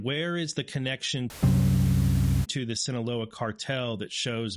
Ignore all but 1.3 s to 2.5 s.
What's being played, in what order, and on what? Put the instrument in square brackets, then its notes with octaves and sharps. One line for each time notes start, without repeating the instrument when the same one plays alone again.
[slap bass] C2 F#2 C3 F#3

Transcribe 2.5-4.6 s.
to the Sinaloa cartel that shows